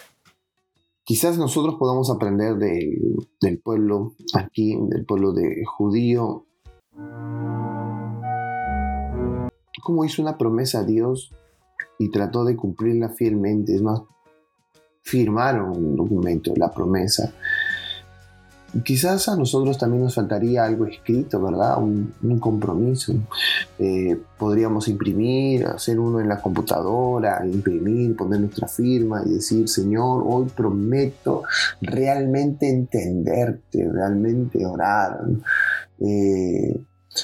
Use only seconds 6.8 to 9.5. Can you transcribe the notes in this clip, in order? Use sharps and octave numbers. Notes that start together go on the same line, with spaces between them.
A#2 D4
F3 G#3 D4
A#4 D#5 F#5
C#2
F#2 B2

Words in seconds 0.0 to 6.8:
Quizás nosotros podamos aprender del pueblo aquí, del pueblo de judío,